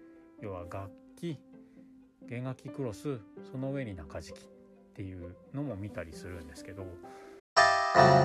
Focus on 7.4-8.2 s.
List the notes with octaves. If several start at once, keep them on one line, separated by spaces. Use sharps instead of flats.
E4 G4 C#5 D#5 F5 A5
F2 A2 C#3 F#3 G3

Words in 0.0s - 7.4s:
要は楽器弦楽器クロスその上に中敷きっていうのも見たりするんですけど